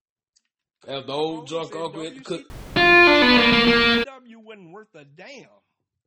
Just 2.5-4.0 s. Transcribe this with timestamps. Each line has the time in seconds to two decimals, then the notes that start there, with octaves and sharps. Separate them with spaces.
2.77 F4
3.07 D4
3.22 B3
3.37 A#3
3.53 A#3
3.67 A#3